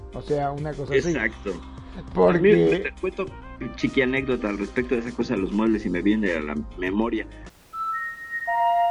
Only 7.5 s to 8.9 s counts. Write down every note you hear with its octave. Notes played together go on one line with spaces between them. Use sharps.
E6
A#6
F5 A#5